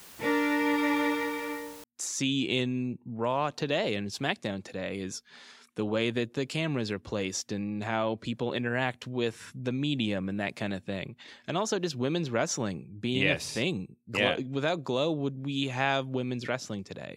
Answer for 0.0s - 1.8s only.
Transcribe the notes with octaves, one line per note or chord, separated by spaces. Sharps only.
D4 A#4